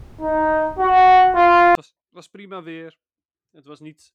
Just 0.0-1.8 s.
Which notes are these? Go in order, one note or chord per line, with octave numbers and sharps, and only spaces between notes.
D#4
F#4
F4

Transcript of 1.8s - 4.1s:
was, was prima weer. Het was niet